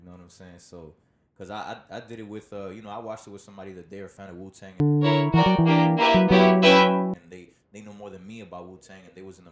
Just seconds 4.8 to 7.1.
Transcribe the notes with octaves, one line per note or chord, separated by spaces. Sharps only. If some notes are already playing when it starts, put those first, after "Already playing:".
Already playing: D3
E4 A#4 C#5
E3 F#4 A#4 D5 G5
F#3
E3
A#3 D4 G4
A#3 E4 G4 B4 E5
F#3
F#3 B3 E4 G4 C#5
C#4 E4 B4 E5 G5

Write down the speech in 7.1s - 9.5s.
and they they know more than me about Wu Tang and they was in the